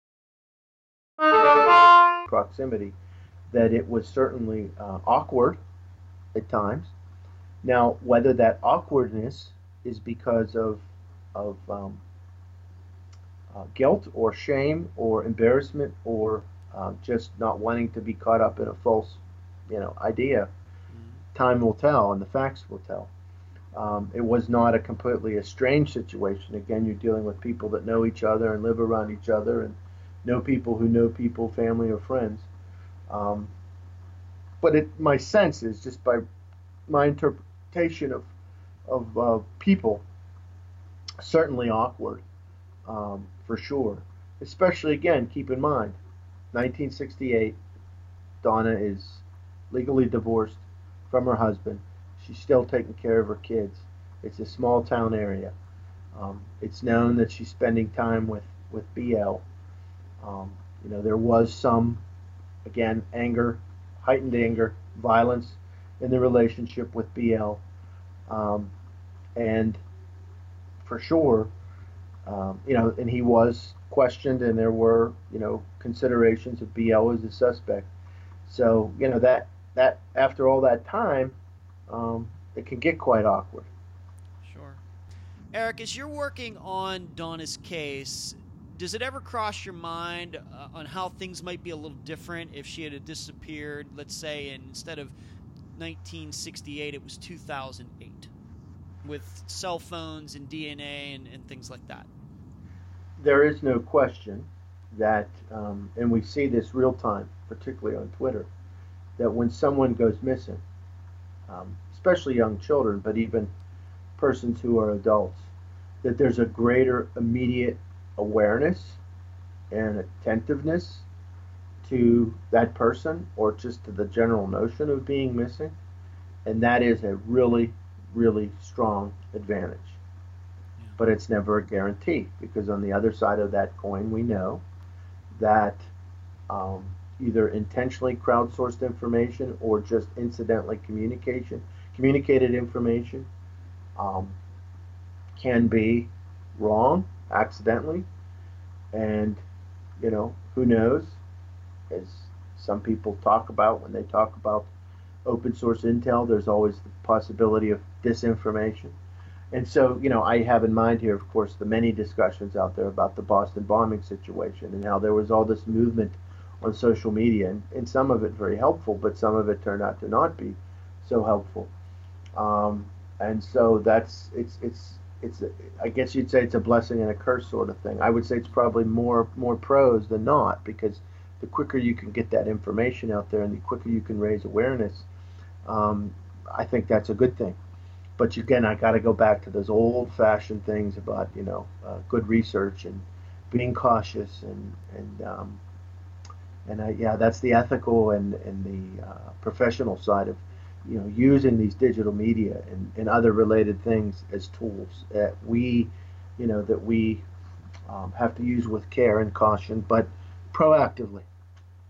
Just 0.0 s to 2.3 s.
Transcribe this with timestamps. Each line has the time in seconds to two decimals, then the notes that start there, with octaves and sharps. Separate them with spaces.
1.20 D#4
1.32 A4
1.44 D4
1.55 A4
1.67 F4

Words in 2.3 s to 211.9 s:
proximity, that it was certainly uh, awkward at times. Now, whether that awkwardness is because of of um, uh, guilt or shame or embarrassment or uh, just not wanting to be caught up in a false, you know, idea, mm-hmm. time will tell and the facts will tell. Um, it was not a completely a strange situation. Again, you're dealing with people that know each other and live around each other and know people who know people, family or friends. Um, but it, my sense is just by my interpretation of of uh, people, certainly awkward, um, for sure. Especially again, keep in mind, 1968, Donna is legally divorced from her husband. She's still taking care of her kids. It's a small town area. Um, it's known that she's spending time with with BL. Um, you know, there was some, again, anger, heightened anger, violence in the relationship with BL, um, and for sure, um, you know, and he was questioned, and there were, you know, considerations of BL as a suspect. So, you know, that that after all that time, um, it can get quite awkward. Sure. Eric, as you're working on Donna's case, does it ever cross your mind uh, on how things might be a little different if she had disappeared, let's say, and instead of 1968, it was 2008, with cell phones and DNA and, and things like that? There is no question that, um, and we see this real time, particularly on Twitter, that when someone goes missing, um, especially young children, but even persons who are adults, that there's a greater immediate awareness and attentiveness to that person or just to the general notion of being missing. And that is a really, really strong advantage. But it's never a guarantee because on the other side of that coin, we know that um, either intentionally crowdsourced information or just incidentally communication, communicated information um, can be wrong accidentally. And, you know, who knows? As some people talk about when they talk about open source intel, there's always the possibility of disinformation. And so, you know, I have in mind here, of course, the many discussions out there about the Boston bombing situation and how there was all this movement on social media, and, and some of it very helpful, but some of it turned out to not be so helpful. Um, and so that's it's it's it's I guess you'd say it's a blessing and a curse sort of thing. I would say it's probably more more pros than not because the quicker you can get that information out there and the quicker you can raise awareness, um, I think that's a good thing but again, I got to go back to those old-fashioned things about you know uh, good research and being cautious and and um, and uh, yeah, that's the ethical and and the uh, professional side of you know using these digital media and, and other related things as tools that we you know that we um, have to use with care and caution, but proactively.